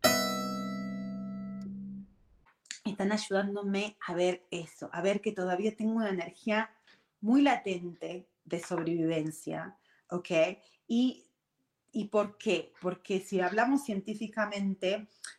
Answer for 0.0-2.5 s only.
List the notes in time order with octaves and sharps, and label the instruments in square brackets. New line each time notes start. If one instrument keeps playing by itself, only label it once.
[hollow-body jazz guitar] C2 B3 D#5 [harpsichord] E5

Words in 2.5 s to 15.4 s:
están ayudándome a ver eso, a ver que todavía tengo una energía muy latente de sobrevivencia, ¿ok? Y, ¿Y por qué? Porque si hablamos científicamente,